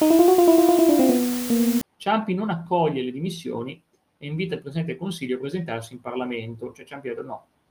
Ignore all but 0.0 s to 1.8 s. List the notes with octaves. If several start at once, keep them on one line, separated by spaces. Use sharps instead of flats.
D#4
E4
F4
F#4
F4
E4
F4
F4
E4
D4
C4
B3
A#3